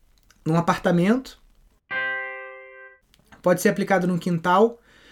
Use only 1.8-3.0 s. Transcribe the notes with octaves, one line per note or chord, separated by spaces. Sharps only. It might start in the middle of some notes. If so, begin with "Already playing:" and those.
G4 C5